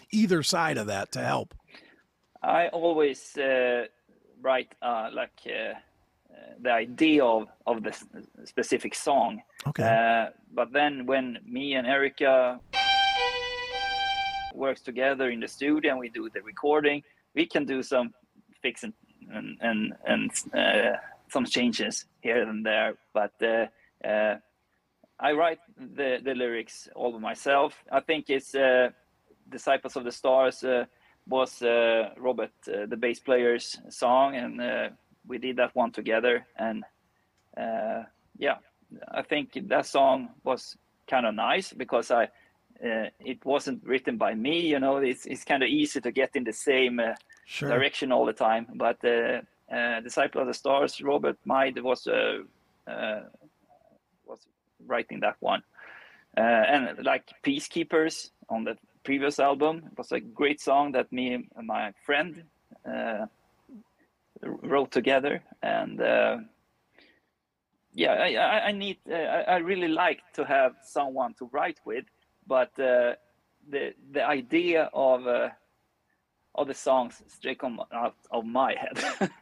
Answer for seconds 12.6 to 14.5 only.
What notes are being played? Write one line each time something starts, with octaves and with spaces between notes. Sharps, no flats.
G5
B4
G5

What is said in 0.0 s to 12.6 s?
either side of that to help? I always uh, write uh, like uh, the idea of, of the specific song. Okay. Uh, but then when me and Erica